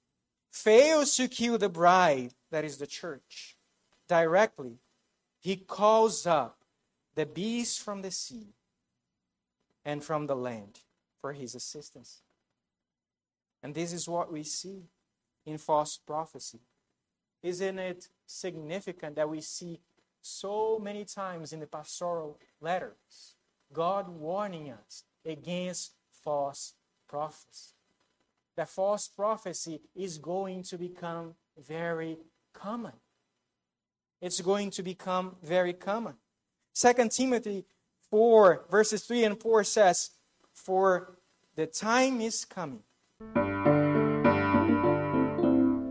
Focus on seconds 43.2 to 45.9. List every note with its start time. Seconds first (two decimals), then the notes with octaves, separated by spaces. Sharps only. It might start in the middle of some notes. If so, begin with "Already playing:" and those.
Already playing: A3
43.35 G2
43.65 D3
43.94 A3
44.24 G2
44.54 G2 D4
44.61 E4
44.69 A#3 D4
44.84 D3 D4 F4
45.13 A3 C4 E4
45.38 F4
45.43 G2 C4 E4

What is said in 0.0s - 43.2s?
fails to kill the bride, that is the church, directly, he calls up the beast from the sea and from the land for his assistance. And this is what we see in false prophecy. Isn't it significant that we see so many times in the pastoral letters God warning us against false prophecy? That false prophecy is going to become very common. It's going to become very common. 2 Timothy 4, verses 3 and 4 says, For the time is coming